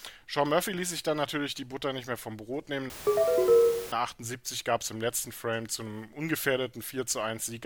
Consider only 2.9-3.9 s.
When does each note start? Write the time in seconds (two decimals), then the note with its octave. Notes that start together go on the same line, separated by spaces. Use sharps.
3.07 G#4
3.17 E5
3.27 B4
3.38 F#4
3.48 A#4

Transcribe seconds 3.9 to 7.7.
Eine 78 gab es im letzten Frame zu einem ungefährdeten 4 zu 1 Sieg.